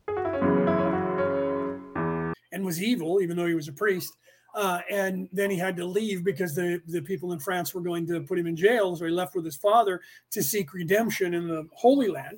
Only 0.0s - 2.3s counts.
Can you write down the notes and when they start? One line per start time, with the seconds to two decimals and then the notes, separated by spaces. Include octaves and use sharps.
0.08 G#4
0.17 F#4
0.25 E4
0.33 C#4
0.41 F#2 C#3 E3 B3
0.56 C#4
0.67 E4
0.78 C#4
0.86 E4
0.93 F#4
1.18 C#4
1.95 E2 E3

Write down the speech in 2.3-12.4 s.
and was evil, even though he was a priest. Uh, and then he had to leave because the, the people in France were going to put him in jail. So he left with his father to seek redemption in the Holy Land.